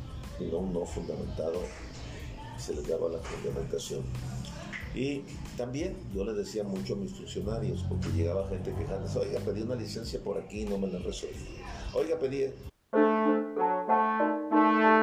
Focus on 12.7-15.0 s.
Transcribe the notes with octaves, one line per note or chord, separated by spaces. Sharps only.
A3 D4 A4 C5
D4 A4 C5
F#3 A4 C5 F#5 A5
A3 A4 C5 F#5 A5
D#4 F#4 A#4 D5
A3 D#4 F#4 A#4 D5
G4 D5 A5